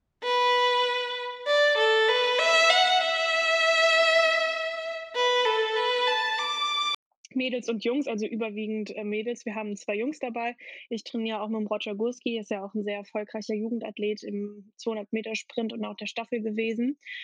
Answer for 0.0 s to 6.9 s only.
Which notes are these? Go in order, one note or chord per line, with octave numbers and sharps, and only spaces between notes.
B4
D5
A4
B4
E5
F#5
E5
B4
A4
B4
A5
D6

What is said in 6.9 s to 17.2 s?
Mädels und Jungs, also überwiegend äh, Mädels. Wir haben zwei Jungs dabei. Ich trainiere auch mit dem Roger Gurski, ist ja auch ein sehr erfolgreicher Jugendathlet im 200 Meter Sprint und auch der Staffel gewesen